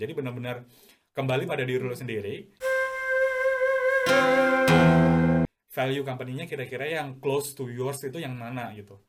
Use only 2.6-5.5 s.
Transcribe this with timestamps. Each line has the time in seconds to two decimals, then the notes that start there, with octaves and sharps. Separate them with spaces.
2.62 C5
4.06 C4 F4
4.68 E2